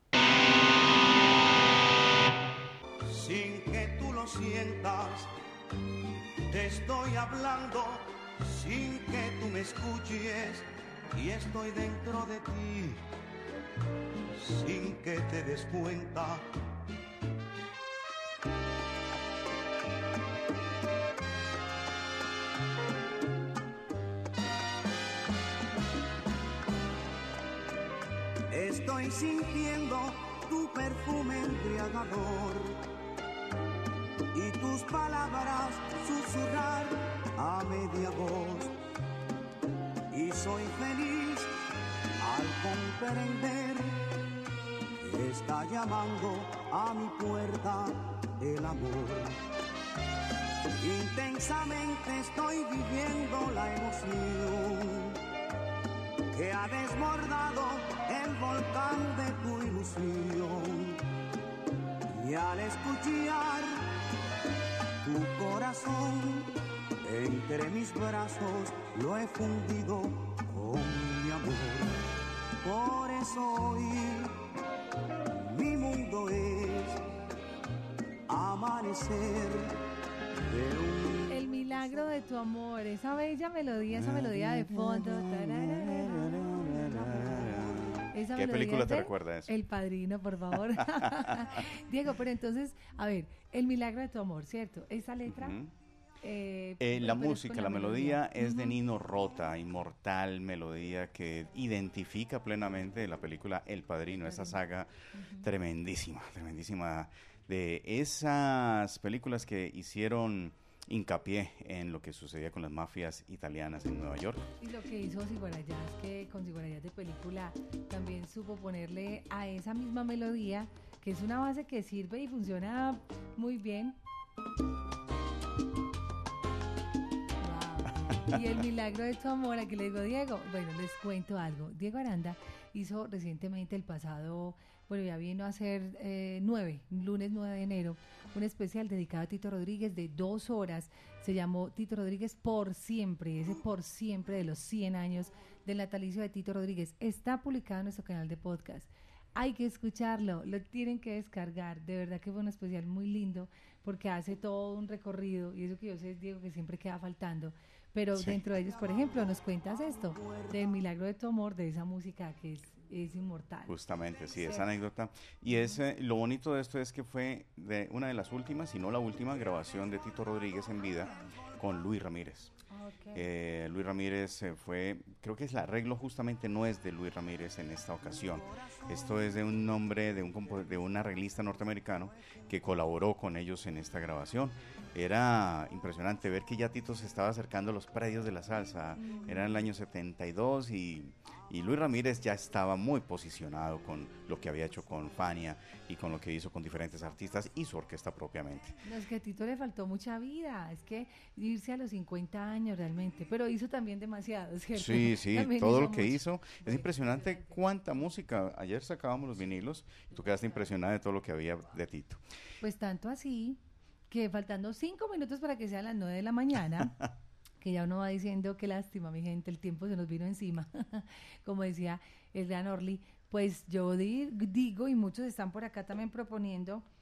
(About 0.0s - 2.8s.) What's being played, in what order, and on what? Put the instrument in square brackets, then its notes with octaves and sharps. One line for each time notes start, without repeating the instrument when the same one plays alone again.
[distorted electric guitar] C3 B3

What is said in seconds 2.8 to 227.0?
sin que tú lo sientas. Te estoy hablando sin que tú me escuches. Y estoy dentro de ti sin que te des cuenta. Sintiendo tu perfume embriagador y tus palabras susurrar a media voz. Y soy feliz al comprender que está llamando a mi puerta el amor. Intensamente estoy viviendo la emoción que ha desbordado el volcán de tu ilusión. Y al escuchar tu corazón entre mis brazos lo he fundido con mi amor. Por eso hoy mi mundo es amanecer de un El milagro de tu amor, esa bella melodía, esa melodía de fondo. Esa ¿Qué película te recuerda eso? El Padrino, por favor. Diego, pero entonces, a ver, El milagro de tu amor, ¿cierto? Esa letra... Eh, Eh, la música, la melodía es de. Nino Rota, inmortal melodía que identifica plenamente la película El Padrino, esa saga tremendísima, tremendísima, de esas películas que hicieron hincapié en lo que sucedía con las mafias italianas en Nueva York. Y lo que hizo Sigurayas, que con Sigurayas de película también supo ponerle a esa misma melodía, que es una base que sirve y funciona muy bien. Wow. Y el milagro de tu amor, aquí le digo Diego. Bueno, les cuento algo. Diego Aranda hizo recientemente el pasado, bueno, ya vino a hacer eh, 9, lunes 9 de enero, un especial dedicado a Tito Rodríguez de dos horas. Se llamó Tito Rodríguez por siempre, ese por siempre de los 100 años del natalicio de Tito Rodríguez. Está publicado en nuestro canal de podcast. Hay que escucharlo, lo tienen que descargar. De verdad que fue un especial muy lindo porque hace todo un recorrido y eso que yo sé, Diego, que siempre queda faltando. Pero Sí. dentro de ellos, por ejemplo, nos cuentas esto, del milagro de tu amor, de esa música que es, es inmortal. Justamente, sí, Sí. esa anécdota. Y es, eh, lo bonito de esto es que fue de una de las últimas, si no la última, grabación de Tito Rodríguez en vida con Luis Ramírez. Eh, Luis Ramírez eh, fue, creo que es el arreglo justamente no es de Luis Ramírez en esta ocasión. Esto es de un nombre de un, de un arreglista norteamericano que colaboró con ellos en esta grabación. Era impresionante ver que ya Tito se estaba acercando a los predios de la salsa. Era en el año 72 y, y Luis Ramírez ya estaba muy posicionado con lo que había hecho con Fania y con lo que hizo con diferentes artistas y su orquesta propiamente. No, es que a Tito le faltó mucha vida, es que irse a los 50 años realmente, pero hizo también demasiado, ¿cierto? Sí, sí, También todo lo que mucho. hizo. Es impresionante cuánta música. Ayer sacábamos los vinilos y tú quedaste impresionada de todo lo que había de Tito. Pues tanto así que faltando cinco minutos para que sean las nueve de la mañana, que ya uno va diciendo qué lástima, mi gente, el tiempo se nos vino encima, como decía el gran Orly, pues yo di- digo, y muchos están por acá también proponiendo,